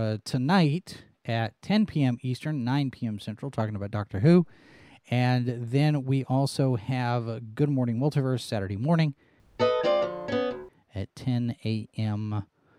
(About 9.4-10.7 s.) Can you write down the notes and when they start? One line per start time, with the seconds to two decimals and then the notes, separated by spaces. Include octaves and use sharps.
9.59 A4 B4 D#5
9.83 G#3 C4 F4 D5 F5
10.02 D3 F3
10.28 B3 C#4
10.51 D2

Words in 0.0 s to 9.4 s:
tonight at 10 p.m. Eastern, 9 p.m. Central, talking about Doctor Who. And then we also have Good Morning Multiverse Saturday morning